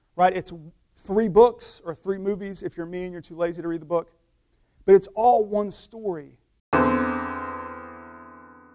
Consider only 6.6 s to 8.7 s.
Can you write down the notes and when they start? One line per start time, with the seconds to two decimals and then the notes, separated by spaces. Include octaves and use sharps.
6.73 E2 D3 C4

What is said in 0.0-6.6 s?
right? It's three books or three movies if you're me and you're too lazy to read the book. But it's all one story,